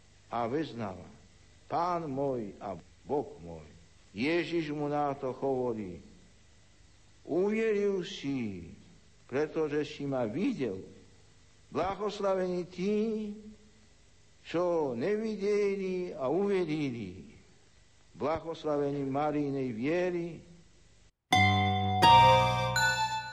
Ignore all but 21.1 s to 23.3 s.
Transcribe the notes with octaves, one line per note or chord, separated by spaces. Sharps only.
G2 F#5 C6
B1 C5 D#5 G#5 A#5 D6
A5 F#6